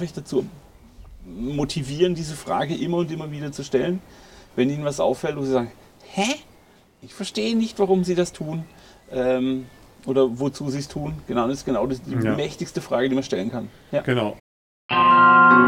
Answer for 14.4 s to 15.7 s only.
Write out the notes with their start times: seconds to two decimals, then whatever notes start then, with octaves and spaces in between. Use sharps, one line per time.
14.91 B2 F3
15.10 F6
15.50 B3 C#4 F#4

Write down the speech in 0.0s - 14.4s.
ich dazu motivieren, diese Frage immer und immer wieder zu stellen, wenn ihnen was auffällt, wo sie sagen, hä? Ich verstehe nicht, warum sie das tun ähm, oder wozu sie es tun. Genau, das ist genau das, die Ja. mächtigste Frage, die man stellen kann. Ja. Genau.